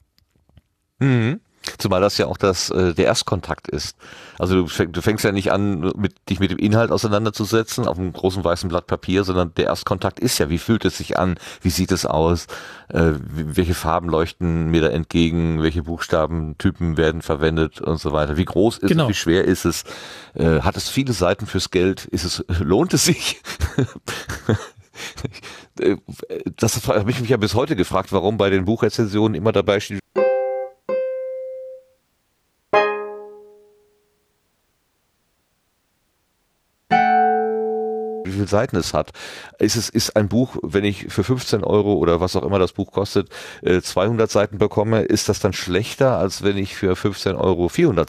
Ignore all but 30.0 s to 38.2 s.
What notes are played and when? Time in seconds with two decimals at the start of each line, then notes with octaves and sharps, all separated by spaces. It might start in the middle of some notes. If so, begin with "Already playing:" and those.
30.16 G4 C5
30.89 C5
32.73 G#4 D#5 G#5 C6
36.90 A3 A4 F#5 G5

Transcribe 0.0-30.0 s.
Mhm. Zumal das ja auch das, äh, der Erstkontakt ist. Also du, fäng, du fängst ja nicht an, mit, dich mit dem Inhalt auseinanderzusetzen auf einem großen weißen Blatt Papier, sondern der Erstkontakt ist ja, wie fühlt es sich an, wie sieht es aus, äh, welche Farben leuchten mir da entgegen, welche Buchstabentypen werden verwendet und so weiter. Wie groß ist genau. es, wie schwer ist es, äh, hat es viele Seiten fürs Geld, ist es, lohnt es sich? Das habe ich mich ja bis heute gefragt, warum bei den Buchrezensionen immer dabei steht,